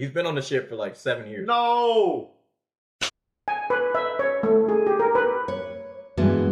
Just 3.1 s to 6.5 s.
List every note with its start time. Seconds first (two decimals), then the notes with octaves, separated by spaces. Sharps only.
3.48 G#5
3.70 B4
3.95 E5
4.19 C#5
4.43 A3
4.69 G#4
4.87 G4
4.99 A#4
5.15 B4
5.48 C#5
6.17 G2 E3 G#3 B3 D4 F#4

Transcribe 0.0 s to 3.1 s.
He's been on the shit for like seven years. No.